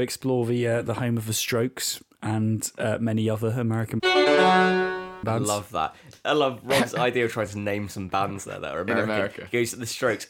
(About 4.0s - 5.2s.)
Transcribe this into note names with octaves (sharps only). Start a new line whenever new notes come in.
F#4
D4
D3
F#3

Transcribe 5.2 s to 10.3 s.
bands. I love that. I love Rob's idea of trying to name some bands there that are American. America. He goes to the Strokes